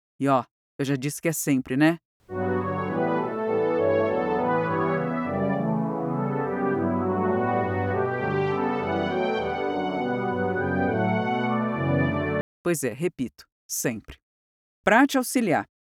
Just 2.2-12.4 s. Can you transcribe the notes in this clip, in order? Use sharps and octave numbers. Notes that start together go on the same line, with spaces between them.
G2 F#3 B3 F#4
G2 D3 F#3 C#5
A2 E3 G3 B3 B4
B2 A3 A4
A2 E3 G3 B3
G2 E3 A3 C#5
E2 D3 F#3 B3 A4
A2 E3 G3 B3 B4
G2 E3 G3 B3 C#5
C#3 E3 B3 E5
F#2 C#3 G3 D5
C#3 E3 A3
C#3 E3 B3
C#3 G3 B3 A4
F#2 C#3 G3 B3 G4
G2 F#3 B3 E4
G2 F#3 A3 F#4
A2 G3 B3
G2 F#3 B3 F#4
B2 A3 G4
G2 D3 F#3 A3
C#3 G3 B3 A4
F#2 E3 G3 B3 F#5
B2 F#3 A3 G5
E2 D3 G3 B3 F#5
F#2 D3 F#3
B2 G3 B3
G2 F#3 B3
F#2 C#3 G3 B3 G5
A2 F#3 A3 F#5
B2 A3
B2 A3 D5
F#2 C#3 E3 B3
F#2 D3 A3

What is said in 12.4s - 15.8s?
Pois é, repito, sempre. Para te auxiliar,